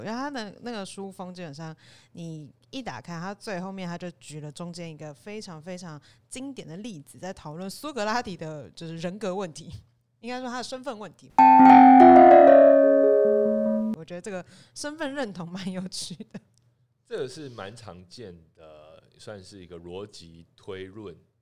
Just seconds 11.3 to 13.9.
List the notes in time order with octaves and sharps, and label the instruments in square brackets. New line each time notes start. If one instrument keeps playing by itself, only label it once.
[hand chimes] C4 G5 A5
C4
G5
F#5 G#5
C4
F4 E5 F#5
C#4 D#5 F5
D5 E5
C#4 C#5 D#5
C#4
G#4
G#4
A3
A3
A3